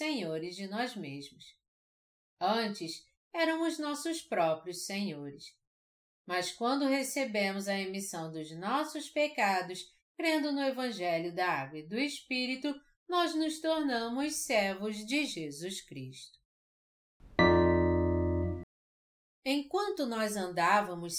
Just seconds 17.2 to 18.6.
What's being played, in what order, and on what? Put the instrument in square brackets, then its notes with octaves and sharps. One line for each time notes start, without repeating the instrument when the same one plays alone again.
[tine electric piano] F2 D#4 F4 D5 B6